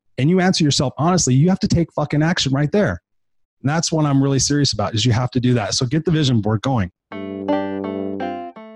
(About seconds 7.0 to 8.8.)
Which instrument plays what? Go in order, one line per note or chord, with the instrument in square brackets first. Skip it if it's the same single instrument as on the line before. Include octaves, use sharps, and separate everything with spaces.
[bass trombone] G2 [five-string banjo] A3
[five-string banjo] D4 G4
A3
C4 F4
A3